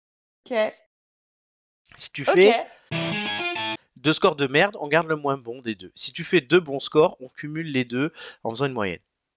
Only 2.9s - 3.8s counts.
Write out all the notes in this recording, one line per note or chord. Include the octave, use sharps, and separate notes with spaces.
E3 G3
G#3
D#4 G#5
F4
E4 A5